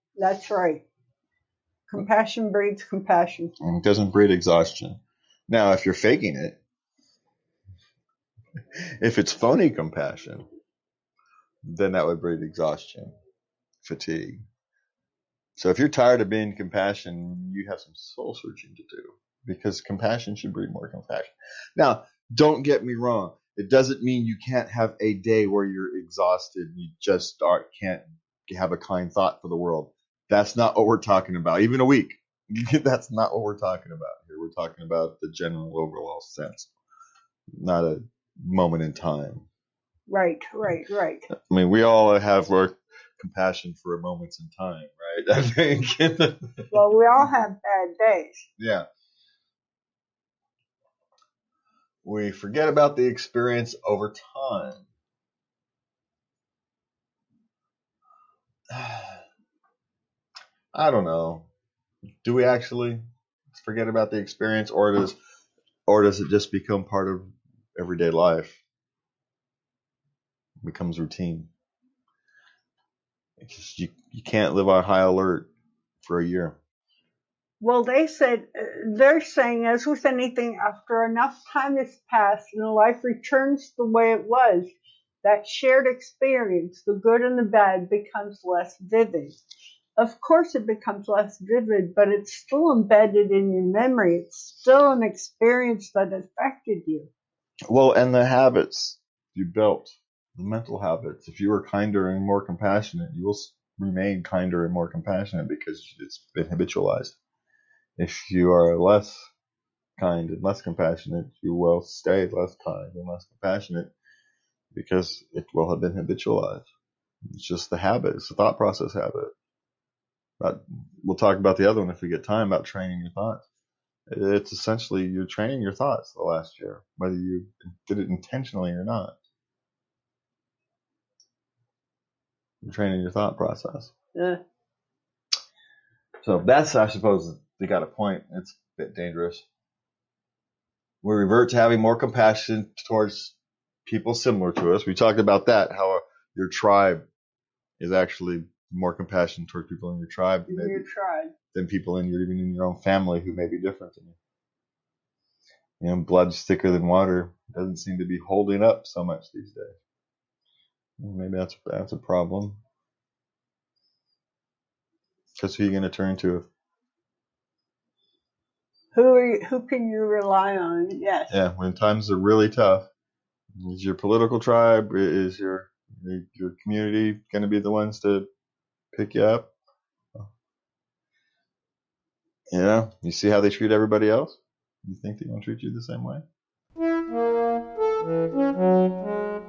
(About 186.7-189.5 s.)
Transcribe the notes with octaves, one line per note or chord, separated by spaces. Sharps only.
E4
A#3
A4
E3
C#4
F#3
G#3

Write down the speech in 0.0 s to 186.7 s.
That's right. Compassion breeds compassion. and It doesn't breed exhaustion. Now, if you're faking it, if it's phony compassion, then that would breed exhaustion, fatigue. So if you're tired of being compassion, you have some soul searching to do because compassion should breed more compassion. Now, don't get me wrong. It doesn't mean you can't have a day where you're exhausted and you just start, can't have a kind thought for the world. That's not what we're talking about. Even a week. That's not what we're talking about here. We're talking about the general overall sense, not a moment in time. Right, right, right. I mean, we all have our compassion for a moments in time, right? I think. well, we all have bad days. Yeah. We forget about the experience over time. I don't know. Do we actually forget about the experience, or does, or does it just become part of everyday life? It becomes routine. Just, you you can't live on high alert for a year. Well, they said, uh, they're saying, as with anything, after enough time has passed and life returns the way it was, that shared experience, the good and the bad, becomes less vivid. Of course, it becomes less vivid, but it's still embedded in your memory. It's still an experience that affected you. Well, and the habits you built, mental habits. If you are kinder and more compassionate, you will remain kinder and more compassionate because it's been habitualized. If you are less kind and less compassionate, you will stay less kind and less compassionate because it will have been habitualized. It's just the habit. It's the thought process habit. But we'll talk about the other one if we get time about training your thoughts. It's essentially you're training your thoughts the last year, whether you did it intentionally or not. Training your thought process. Yeah. So that's, I suppose, they got a point. It's a bit dangerous. We revert to having more compassion towards people similar to us. We talked about that, how your tribe is actually more compassionate towards people in your tribe In your tribe. than people in your even in your own family who may be different than you. You know, blood's thicker than water It doesn't seem to be holding up so much these days. Maybe that's that's a problem. Because who are you going to turn to? Who are you, who can you rely on? Yes. Yeah, when times are really tough, is your political tribe, is your your community going to be the ones to pick you up? Yeah, you see how they treat everybody else. You think they're going to treat you the same way?